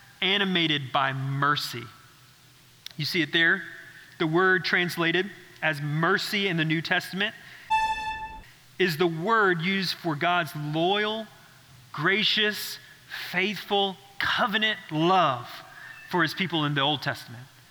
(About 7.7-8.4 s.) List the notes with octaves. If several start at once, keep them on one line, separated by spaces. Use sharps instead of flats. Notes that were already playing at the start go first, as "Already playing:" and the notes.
Already playing: A5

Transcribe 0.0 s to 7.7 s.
animated by mercy. You see it there? The word translated as mercy in the New Testament